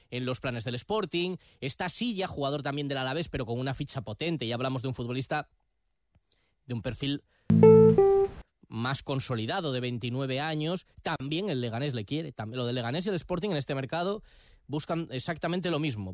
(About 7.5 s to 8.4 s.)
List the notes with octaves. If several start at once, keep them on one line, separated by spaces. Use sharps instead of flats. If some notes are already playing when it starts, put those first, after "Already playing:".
Already playing: A2 E3 A3
A4
G4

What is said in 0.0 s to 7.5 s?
en los planes del Sporting. Está Silla, jugador también del Alavés, pero con una ficha potente. Y hablamos de un futbolista de un perfil